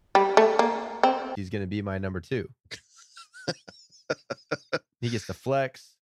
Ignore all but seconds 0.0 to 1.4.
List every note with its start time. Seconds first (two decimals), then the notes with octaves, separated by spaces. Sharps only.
0.15 G3
0.37 A3
0.59 A#3
1.03 C4